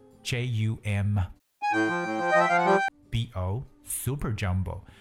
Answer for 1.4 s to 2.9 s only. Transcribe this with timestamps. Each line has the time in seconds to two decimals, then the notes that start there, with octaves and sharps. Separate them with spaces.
1.63 G#5
1.72 A2 G5
1.88 F3
2.03 A2
2.18 F3
2.32 F3 D#5
2.40 E5
2.49 F3 F5
2.58 F#5
2.65 G3 G5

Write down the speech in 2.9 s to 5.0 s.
B O. Super Jumbo.